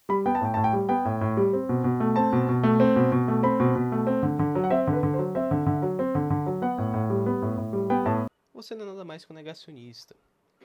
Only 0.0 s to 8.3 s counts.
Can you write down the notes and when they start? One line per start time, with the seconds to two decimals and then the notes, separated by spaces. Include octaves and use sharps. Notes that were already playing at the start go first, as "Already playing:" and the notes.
0.09 G3 B5
0.26 B3 G5
0.35 A5
0.41 A2 G5
0.54 A2 A5
0.64 G5
0.73 G3
0.89 B3 G5
1.05 A2
1.21 A2
1.37 G3
1.53 C4
1.69 B2
1.84 B2
2.00 A3
2.16 C4 A5
2.33 B2
2.49 B2
2.63 A3
2.80 C4
2.96 B2
3.12 B2
3.28 A3
3.43 C4 B5
3.60 B2
3.75 B2
3.92 A3
4.07 C4
4.23 D3
4.39 D3
4.55 F#3
4.64 F#5
4.70 C4 E5
4.87 D3
4.93 B4
5.03 D3
5.14 C5
5.18 F#3
5.35 C4 E5
5.51 D3
5.67 D3
5.82 F#3
5.99 C4
6.15 D3
6.30 D3
6.47 F#3
6.62 B3 F#5
6.78 A2
6.94 A2
7.10 G3
7.26 B3
7.42 A2
7.57 A2
7.73 G3
7.90 B3 G5
8.05 A2 A5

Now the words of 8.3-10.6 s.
você não é nada mais que um negacionista.